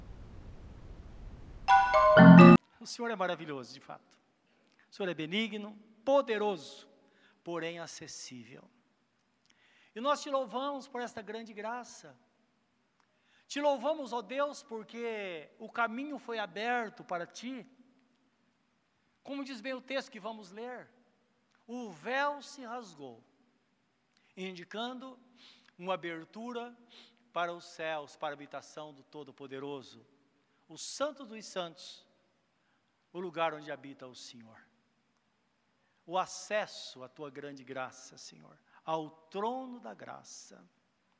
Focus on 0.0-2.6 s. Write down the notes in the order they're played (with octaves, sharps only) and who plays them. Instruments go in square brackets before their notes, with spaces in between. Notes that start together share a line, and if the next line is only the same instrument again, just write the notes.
[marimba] G5 B5 F#6
D#5 C6 D6
C3 F3 F#3 A3 C4
A#3 F4 C#5 D6